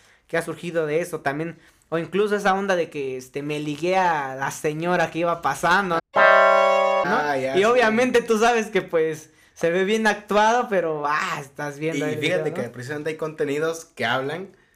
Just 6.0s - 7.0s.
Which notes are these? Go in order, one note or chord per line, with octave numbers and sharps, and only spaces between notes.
G3 C#5 D#5 E5 C6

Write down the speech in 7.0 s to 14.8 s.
¿no? Ah, y obviamente tú sabes que pues se ve bien actuado, pero ah, estás viendo. Y fíjate que precisamente hay contenidos que hablan,